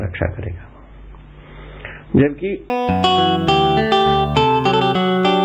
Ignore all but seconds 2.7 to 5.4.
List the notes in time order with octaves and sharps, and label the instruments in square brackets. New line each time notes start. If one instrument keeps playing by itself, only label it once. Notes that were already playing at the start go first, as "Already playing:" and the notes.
Already playing: [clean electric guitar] B3
F#2
F#4
E3
D2 G4
A3
G4
D2
C3 A4
F#3 G4
A4
G4
F#3 F#4
D4 G4